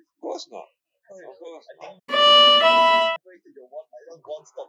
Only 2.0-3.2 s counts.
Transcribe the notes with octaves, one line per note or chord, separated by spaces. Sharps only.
D5
E5 B5